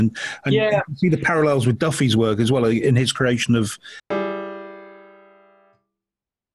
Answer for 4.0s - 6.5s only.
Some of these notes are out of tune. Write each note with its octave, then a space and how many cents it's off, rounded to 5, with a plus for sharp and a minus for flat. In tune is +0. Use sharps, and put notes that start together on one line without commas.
G3 +0 E4 +30 G#4 +0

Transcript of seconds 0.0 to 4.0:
And, and yeah. you see the parallels with Duffy's work as well in his creation of